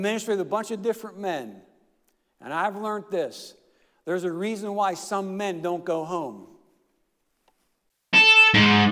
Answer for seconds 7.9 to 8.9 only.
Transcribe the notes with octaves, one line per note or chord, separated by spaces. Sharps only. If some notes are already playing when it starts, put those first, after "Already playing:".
A4
G#2